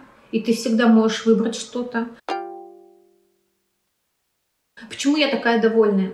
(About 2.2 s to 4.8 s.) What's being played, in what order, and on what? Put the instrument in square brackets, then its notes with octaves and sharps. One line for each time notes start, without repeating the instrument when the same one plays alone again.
[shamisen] G3 F4 G5